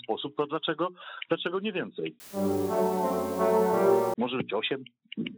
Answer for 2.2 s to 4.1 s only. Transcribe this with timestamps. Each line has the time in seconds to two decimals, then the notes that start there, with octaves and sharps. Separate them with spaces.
2.33 G2 D3 F#3 G3
2.67 F#3 A3
3.02 F#2 F#3 A3 C4
3.37 F#3 A3
3.71 A#2 F#3 G3